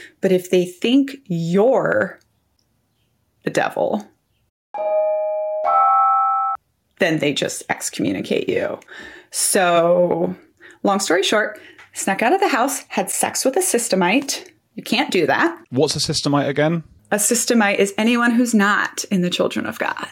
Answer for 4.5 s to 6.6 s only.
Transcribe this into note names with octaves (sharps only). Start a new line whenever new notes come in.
D#5 G#5
F5 G5 G#5 C#6 E6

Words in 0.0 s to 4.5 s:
But if they think you're the devil,